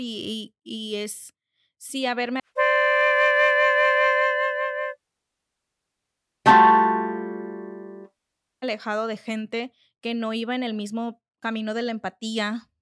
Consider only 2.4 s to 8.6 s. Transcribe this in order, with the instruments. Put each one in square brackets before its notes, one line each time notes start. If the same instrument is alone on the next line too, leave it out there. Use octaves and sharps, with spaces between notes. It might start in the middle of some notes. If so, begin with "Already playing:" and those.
[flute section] C5 D5
[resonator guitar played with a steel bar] G3 A3 C4 D#4 F4 F#4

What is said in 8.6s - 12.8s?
alejado de gente que no iba en el mismo camino de la empatía,